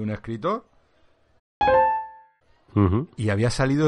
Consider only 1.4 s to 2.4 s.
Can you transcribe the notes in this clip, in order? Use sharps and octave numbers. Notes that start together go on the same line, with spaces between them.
G#5
C5
A5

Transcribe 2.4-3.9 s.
y había salido